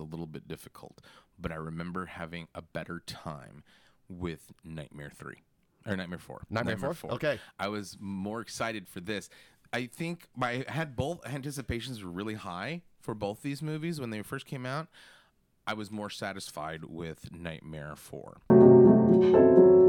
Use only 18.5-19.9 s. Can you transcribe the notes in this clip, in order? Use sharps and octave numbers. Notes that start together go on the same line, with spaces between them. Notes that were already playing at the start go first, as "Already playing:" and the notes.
Already playing: C3 F#3 A3
C3
F#3 A3
F#3
C4 E4 A4 C5
F#3